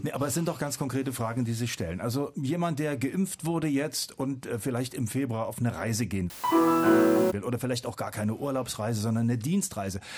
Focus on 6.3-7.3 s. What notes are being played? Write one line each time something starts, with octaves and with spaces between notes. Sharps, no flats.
B5
E3 B3 E4 D6
E6
A2 F#3 B3 E4 F#6
A2 F#3